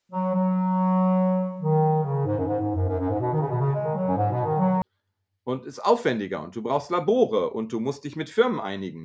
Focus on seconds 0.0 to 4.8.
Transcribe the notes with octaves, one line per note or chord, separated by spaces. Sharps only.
F#3
F#3
D#3
C#3
G#2
F#2
G#2
G#2
F#2
F#2
F#2
G#2
B2
D#3
C#3
B2
C#3
G#3
D#3
F#3
F#2
G#2
B2
D#3
F#3